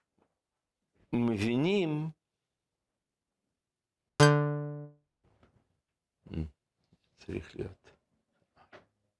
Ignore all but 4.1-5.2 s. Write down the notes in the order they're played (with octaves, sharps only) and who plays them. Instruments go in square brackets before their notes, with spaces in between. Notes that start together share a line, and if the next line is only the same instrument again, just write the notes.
[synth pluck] D3 G6